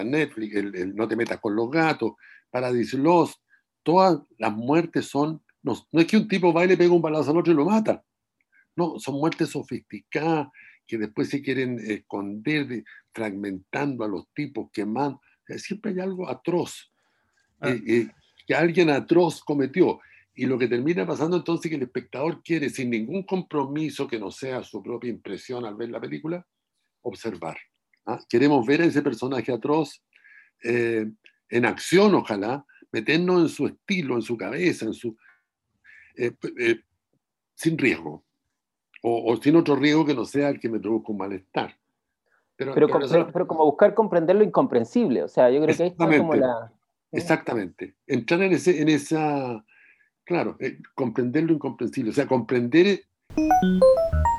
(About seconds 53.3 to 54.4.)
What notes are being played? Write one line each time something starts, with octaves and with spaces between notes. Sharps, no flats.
D#4
F#5
F#3
C5
E5
D#2
A#5